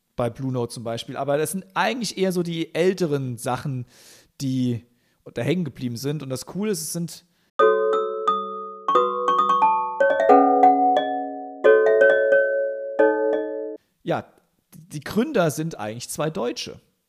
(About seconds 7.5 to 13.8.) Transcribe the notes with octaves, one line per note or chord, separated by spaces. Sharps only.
F#4 A4 C#5 D#6
E6
D#6
C#6
F#4 B4 D#6
C#6
D#6
C#6
A5
C#5
D#5
E5
C#4 G#4 B4 F#5
F#5
D#5
F#4 A4 C#5 D#5
E5
C#5
D#5
C#5
D#4 A4 C#5 D#5
D#5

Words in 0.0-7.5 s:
bei Blue Note zum Beispiel. Aber das sind eigentlich eher so die älteren Sachen, die da hängen geblieben sind. Und das Coole ist, es sind,